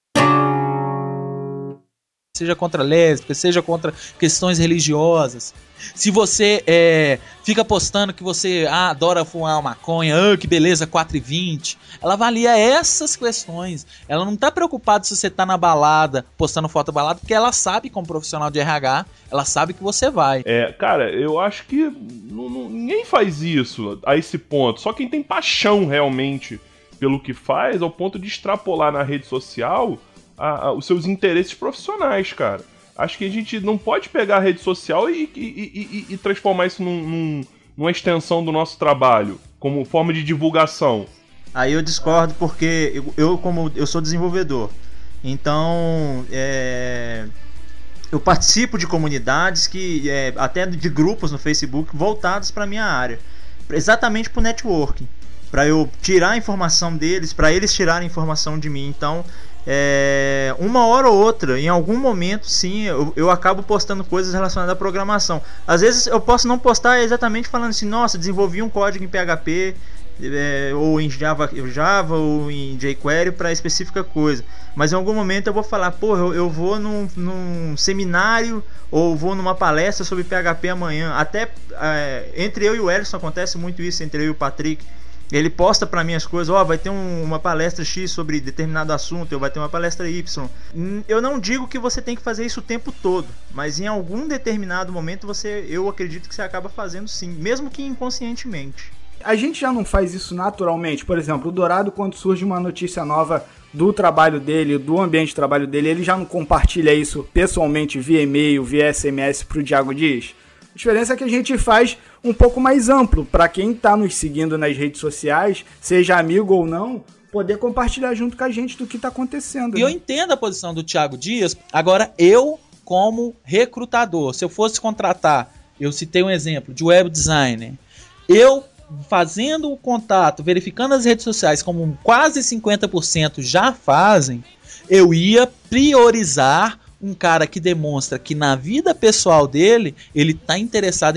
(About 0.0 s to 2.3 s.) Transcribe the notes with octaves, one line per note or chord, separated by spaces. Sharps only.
C#3 F#3 D4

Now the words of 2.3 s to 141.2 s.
seja contra lésbicas, seja contra questões religiosas, se você é, fica postando que você ah, adora fumar maconha, ah, que beleza, 4,20. Ela avalia essas questões. Ela não tá preocupada se você tá na balada, postando foto da balada, porque ela sabe, como profissional de RH, ela sabe que você vai. É, cara, eu acho que não, não, ninguém faz isso a esse ponto. Só quem tem paixão realmente pelo que faz, ao ponto de extrapolar na rede social a, a, os seus interesses profissionais, cara. Acho que a gente não pode pegar a rede social e, e, e, e transformar isso num, num, numa extensão do nosso trabalho, como forma de divulgação. Aí eu discordo porque eu, eu como eu sou desenvolvedor, então é, eu participo de comunidades que é, até de grupos no Facebook voltados para minha área, exatamente para o networking, para eu tirar a informação deles, para eles tirarem informação de mim. Então é, uma hora ou outra, em algum momento, sim, eu, eu acabo postando coisas relacionadas à programação. Às vezes eu posso não postar exatamente falando assim, nossa, desenvolvi um código em PHP, é, ou em Java, Java ou em jQuery para específica coisa. Mas em algum momento eu vou falar, pô, eu, eu vou num, num, seminário ou vou numa palestra sobre PHP amanhã. Até é, entre eu e o Ellison acontece muito isso, entre eu e o Patrick. Ele posta para mim as coisas, ó, oh, vai ter um, uma palestra X sobre determinado assunto, ou vai ter uma palestra Y. Eu não digo que você tem que fazer isso o tempo todo, mas em algum determinado momento você, eu acredito que você acaba fazendo sim, mesmo que inconscientemente. A gente já não faz isso naturalmente. Por exemplo, o Dourado, quando surge uma notícia nova do trabalho dele, do ambiente de trabalho dele, ele já não compartilha isso pessoalmente via e-mail, via SMS pro Diago Dias? Diferença é que a gente faz um pouco mais amplo para quem está nos seguindo nas redes sociais, seja amigo ou não, poder compartilhar junto com a gente do que está acontecendo. E né? eu entendo a posição do Thiago Dias. Agora, eu, como recrutador, se eu fosse contratar, eu citei um exemplo de web designer. Eu fazendo o contato, verificando as redes sociais, como quase 50% já fazem, eu ia priorizar um cara que demonstra que na vida pessoal dele ele tá interessado